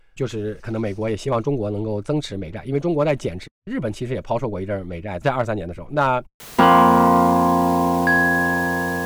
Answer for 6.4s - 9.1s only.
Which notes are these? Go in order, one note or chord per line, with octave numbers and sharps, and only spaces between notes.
F2 A#3 B5 C6
G#6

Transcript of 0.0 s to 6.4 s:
就是可能美国也希望中国能够增持美债，因为中国在减持，日本其实也抛售过一阵美债，在二三年的时候，那。